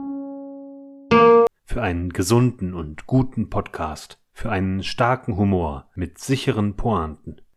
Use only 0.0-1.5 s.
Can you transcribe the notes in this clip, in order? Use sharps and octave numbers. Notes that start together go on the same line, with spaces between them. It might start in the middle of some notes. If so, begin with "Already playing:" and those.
Already playing: C#4
A#3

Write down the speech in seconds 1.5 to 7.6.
für einen gesunden und guten Podcast, für einen starken Humor mit sicheren Pointen,